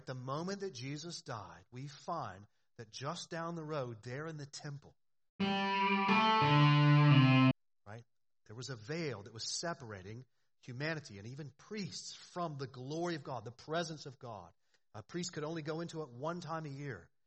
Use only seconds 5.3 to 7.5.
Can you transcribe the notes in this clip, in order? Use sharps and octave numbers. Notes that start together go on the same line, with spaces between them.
G3
A3
D3
C3